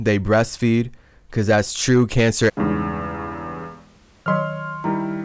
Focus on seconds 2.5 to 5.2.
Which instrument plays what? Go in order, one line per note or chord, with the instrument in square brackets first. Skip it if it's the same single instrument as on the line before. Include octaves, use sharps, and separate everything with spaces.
[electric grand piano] E2 G2 C#3 [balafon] G#3 D#4
[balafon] D#3 F#3 [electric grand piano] C#5 C6 F6
[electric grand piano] D#3 G3 E4 [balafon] A#5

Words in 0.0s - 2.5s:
they breastfeed because that's true cancer